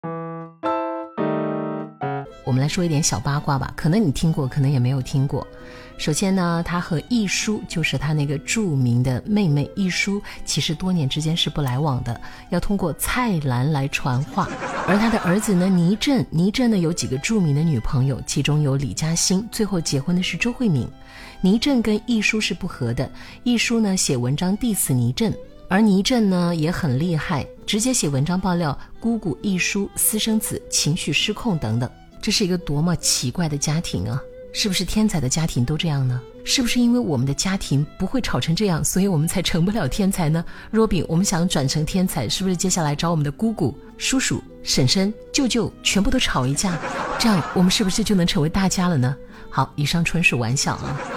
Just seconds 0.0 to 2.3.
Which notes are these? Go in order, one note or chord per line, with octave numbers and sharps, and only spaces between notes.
E3
E4 C5 A5 E6
D#3 G3 A3 D#4
C#3 F#5